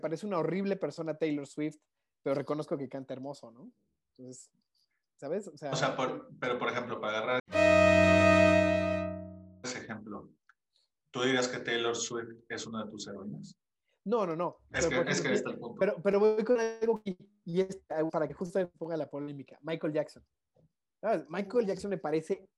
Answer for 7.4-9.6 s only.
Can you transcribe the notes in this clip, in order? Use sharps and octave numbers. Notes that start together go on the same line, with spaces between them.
F#2 D#4 D#5 E5